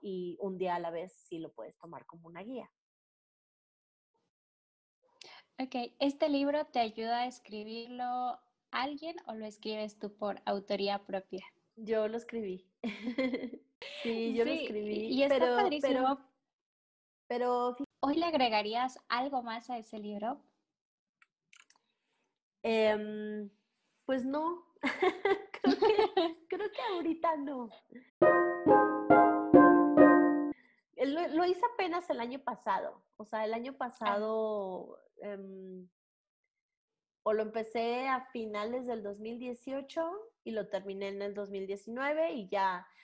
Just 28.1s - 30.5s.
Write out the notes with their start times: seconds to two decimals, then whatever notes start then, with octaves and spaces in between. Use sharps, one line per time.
28.22 F4 C5 D#5
28.66 D#4 G#4 C5
29.10 D#4 G#4 C5 F5
29.54 D4 F4 C5
29.97 D4 F4 C5 D#5